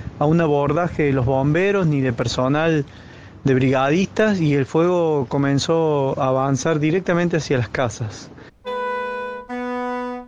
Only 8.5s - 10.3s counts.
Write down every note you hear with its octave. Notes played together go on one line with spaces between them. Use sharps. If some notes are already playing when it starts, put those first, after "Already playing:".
G#3 A#3 B4
B3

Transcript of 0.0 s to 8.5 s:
a un abordaje de los bomberos ni de personal de brigadistas y el fuego comenzó a avanzar directamente hacia las casas.